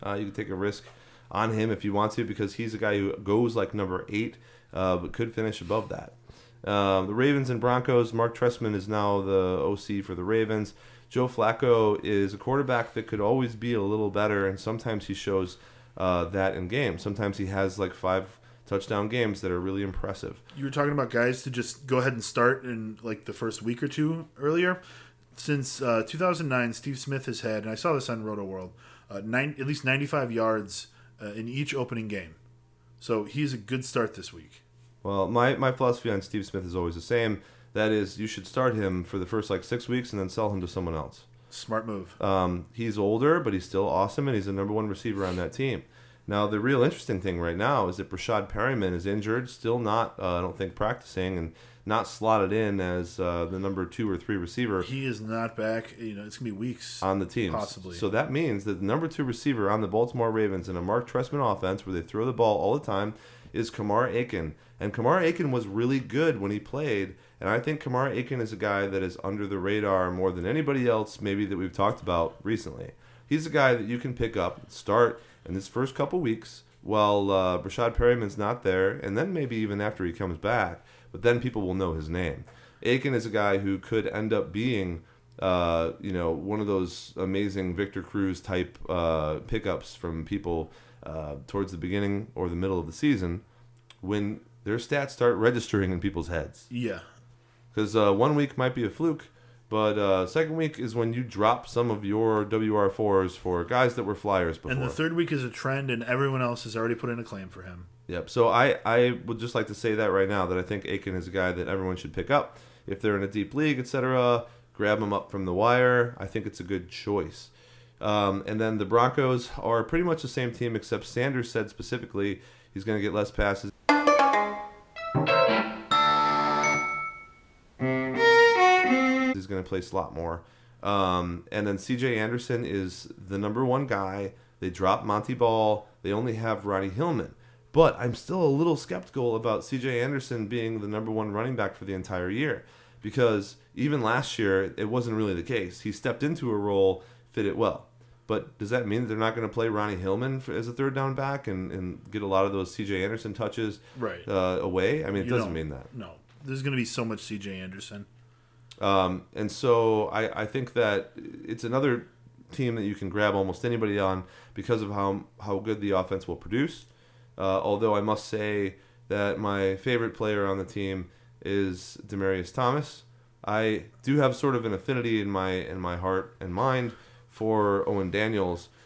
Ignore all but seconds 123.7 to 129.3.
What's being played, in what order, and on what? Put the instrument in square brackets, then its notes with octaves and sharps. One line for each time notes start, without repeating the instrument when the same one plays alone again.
[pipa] D4
D5
C#4
G#3
[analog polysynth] E5 E6
C3 D#3 C#4
[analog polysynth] A#4 C5 C#5 [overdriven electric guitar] E5
[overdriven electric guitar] A2 G3
[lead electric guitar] D2 D4 [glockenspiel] E6
[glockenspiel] C#7
[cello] C3
A#4
F#4
C4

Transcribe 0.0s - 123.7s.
Uh, you can take a risk on him if you want to because he's a guy who goes like number eight, uh, but could finish above that. Um, the Ravens and Broncos. Marc Trestman is now the OC for the Ravens. Joe Flacco is a quarterback that could always be a little better, and sometimes he shows uh, that in games. Sometimes he has like five touchdown games that are really impressive. you were talking about guys to just go ahead and start in like the first week or two earlier. Since uh, 2009, Steve Smith has had, and I saw this on Rotoworld, uh, nine, at least 95 yards uh, in each opening game. So he's a good start this week. Well, my, my philosophy on Steve Smith is always the same. That is, you should start him for the first like six weeks and then sell him to someone else. Smart move. Um, he's older, but he's still awesome, and he's the number one receiver on that team. Now, the real interesting thing right now is that Breshad Perriman is injured, still not, uh, I don't think, practicing, and not slotted in as uh, the number two or three receiver He is not back. You know, it's gonna be weeks. on the team. Possibly. So that means that the number two receiver on the Baltimore Ravens in a Marc Trestman offense where they throw the ball all the time is Kamar Aiken. And Kamar Aiken was really good when he played. And I think Kamar Aiken is a guy that is under the radar more than anybody else, maybe that we've talked about recently. He's a guy that you can pick up, start in this first couple weeks while uh, Breshad Perriman's not there, and then maybe even after he comes back. But then people will know his name. Aiken is a guy who could end up being uh, you know, one of those amazing Victor Cruz type uh, pickups from people uh, towards the beginning or the middle of the season when their stats start registering in people's heads. yeah. Because uh, one week might be a fluke, but uh, second week is when you drop some of your WR4s for guys that were flyers before. And the third week is a trend, and everyone else has already put in a claim for him. Yep. So I, I would just like to say that right now that I think Aiken is a guy that everyone should pick up if they're in a deep league, etc. Grab him up from the wire. I think it's a good choice. Um, and then the Broncos are pretty much the same team, except Sanders said specifically he's going to get less passes.